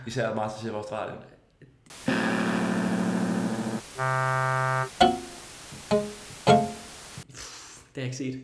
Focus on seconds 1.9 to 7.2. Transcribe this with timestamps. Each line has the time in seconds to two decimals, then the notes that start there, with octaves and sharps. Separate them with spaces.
2.08 B1 A2 F#3 C4
3.98 C3
5.01 A#3 C4 F4 F#4 F#5
5.91 G#3
6.47 F2 G#3 A3 F5 C#6